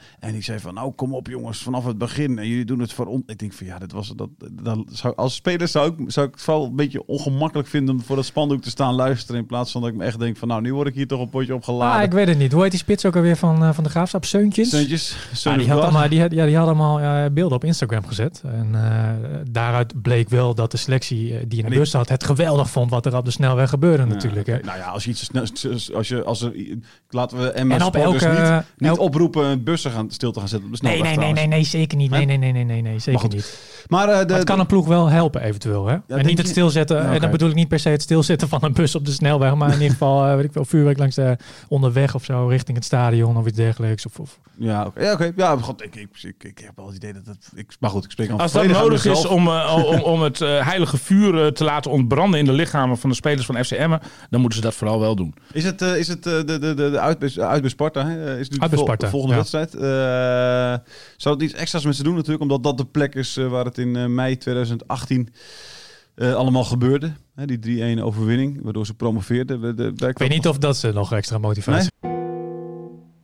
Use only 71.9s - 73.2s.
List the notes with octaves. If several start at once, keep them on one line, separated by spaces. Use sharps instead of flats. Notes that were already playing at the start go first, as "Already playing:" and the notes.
E3 B3 F4 A#4 F#5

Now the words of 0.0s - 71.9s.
En die zei van, nou kom op jongens, vanaf het begin. En jullie doen het voor ons. Ik denk van ja, dat was dat. dat zou, als speler zou ik, zou ik het wel een beetje ongemakkelijk vinden om voor dat spandoek te staan luisteren. In plaats van dat ik me echt denk van, nou nu word ik hier toch een potje opgeladen. Ah, ik weet het niet. Hoe heet die spits ook alweer van, eh, van de Graafschap? Seuntjes? Ah, die had allemaal, die had, ja, die had allemaal eh, beelden op Instagram gezet. En eh, daaruit bleek wel dat de selectie die in de bus zat het geweldig vond wat er op de snelweg gebeurde natuurlijk. Hè. Nou ja, als je iets snel, als je, als er, laten we Emma En op Sporters elke- niet, niet elk- oproepen bussen gaan stil te gaan zetten op de Nee, snelweg nee, nee, nee, trouwens. nee, zeker niet. Nee, nee, nee, nee, nee, nee zeker niet. Maar, eh, de, Maar het kan een ploeg wel helpen eventueel. Hè? en niet het je? stilzetten. Ja, En dan bedoel ik niet per se het stilzetten van een bus op de snelweg. Maar in ieder geval, eh, weet ik veel, vuurwerk langs de onderweg of zo. Richting het stadion of iets dergelijks. Of, of. Ja, oké. Ja, oké. Ja, god, ik, ik, ik, ik heb wel het idee dat het... Ik, maar goed, ik spreek al Als dat nodig is om, eh, om, om het eh, heilige vuur eh, te laten ontbranden in de lichamen van de spelers van FCM, dan moeten ze dat vooral wel doen. Is het, eh, is het eh, de, de, de, de uit, bij- uit bij Sparta? Hè? Eh, Is nu de Uit bij vol- Sparta, volgende ja. wedstrijd. Eh, zou het iets extra's met ze doen natuurlijk? Omdat dat de plek is eh, waar het in eh, mei 2018 eh, allemaal gebeurde. Hè, die 3-1 overwinning, waardoor ze promoveerden. We- de- Ik weet niet of dat ze nog extra motivatie Nee?